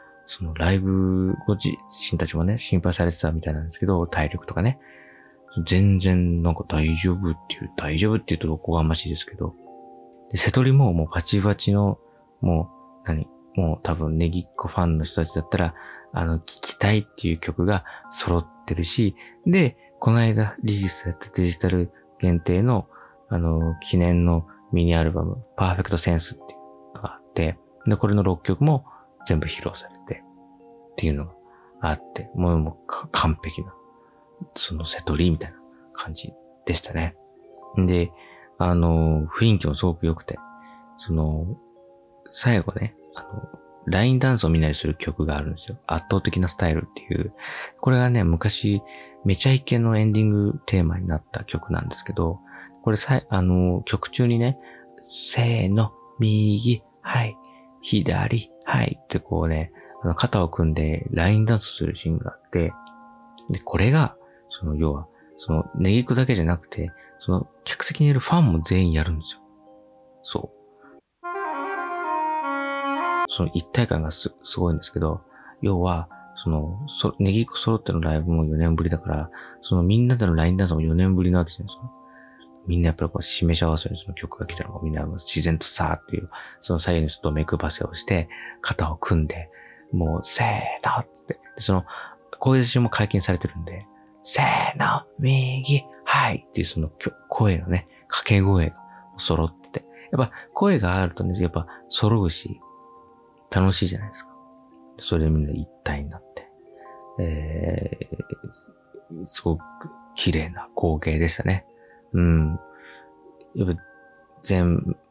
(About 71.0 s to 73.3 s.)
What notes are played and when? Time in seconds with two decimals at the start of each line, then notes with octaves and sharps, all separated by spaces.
71.24 F4
71.35 G4
71.45 D#4
71.54 C#4
71.65 G4
71.77 F4
71.90 F4
72.04 D#4
72.43 C#4
72.82 C#4
72.96 D#4
73.01 F4